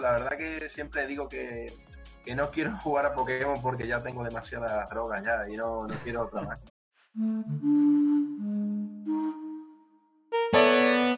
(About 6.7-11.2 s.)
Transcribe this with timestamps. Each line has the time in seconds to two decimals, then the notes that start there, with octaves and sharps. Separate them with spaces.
7.16 A3
7.48 D3
7.61 D4
8.38 G#3
9.06 D#4
10.33 A#4
10.54 B3 A4 C#5 D5 E5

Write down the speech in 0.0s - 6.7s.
La verdad que siempre digo que que no quiero jugar a Pokémon porque ya tengo demasiadas drogas ya y no, no quiero otra más.